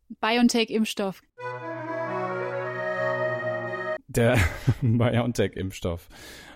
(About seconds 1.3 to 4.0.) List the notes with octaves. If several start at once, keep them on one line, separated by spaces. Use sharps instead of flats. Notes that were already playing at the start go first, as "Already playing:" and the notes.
B2 B4
B2 E4
D#4
B2 E4
F#3 F#4
B2 A#4
B4
F#3 C#5
D#5
F#3
B2
A#2
F#3
F#3 D#5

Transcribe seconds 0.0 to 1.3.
BioNTech-Impfstoff.